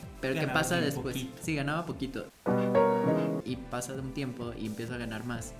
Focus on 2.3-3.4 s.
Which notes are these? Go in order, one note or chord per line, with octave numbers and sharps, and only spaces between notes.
B2 G3 B3
A#4 C#5
C#3 E3 G#3 D#4